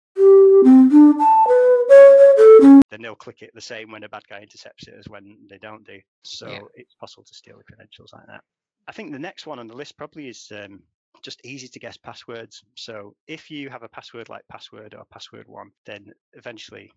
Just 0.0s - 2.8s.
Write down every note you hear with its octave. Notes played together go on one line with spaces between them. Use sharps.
G4
C4
D4
A5
B4
C#5
C#5
A4
C#4